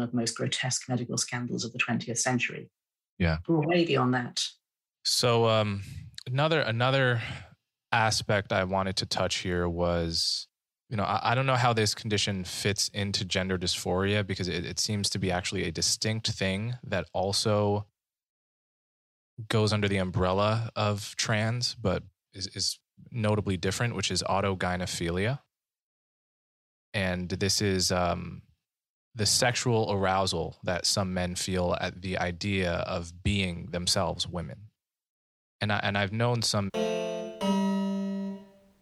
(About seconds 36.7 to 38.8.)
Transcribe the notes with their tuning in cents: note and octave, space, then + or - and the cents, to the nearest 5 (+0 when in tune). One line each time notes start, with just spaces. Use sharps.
F3 +0 A3 +0
G3 +0 D#4 +45 A#5 +45